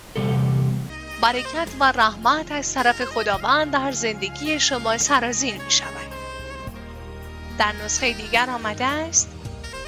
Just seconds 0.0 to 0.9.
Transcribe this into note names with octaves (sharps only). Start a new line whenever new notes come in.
E2 C3 G3 A4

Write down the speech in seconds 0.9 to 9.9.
برکت و رحمت از طرف خداوند در زندگی شما سرازیر می شود. در نسخه دیگر آمده است